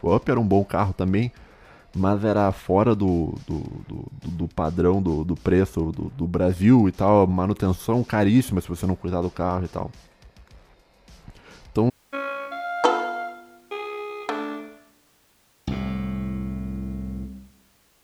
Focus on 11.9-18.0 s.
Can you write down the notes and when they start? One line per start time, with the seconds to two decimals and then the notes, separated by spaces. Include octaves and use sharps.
12.13 C#4
12.52 F5
12.84 B3 F4 A4
13.72 G#4
14.29 A3 D4
15.67 C2 A2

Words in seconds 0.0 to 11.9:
O Up era um bom carro também. Mas era fora do, do, do, do padrão do, do preço do, do Brasil e tal, manutenção caríssima se você não cuidar do carro e tal. Então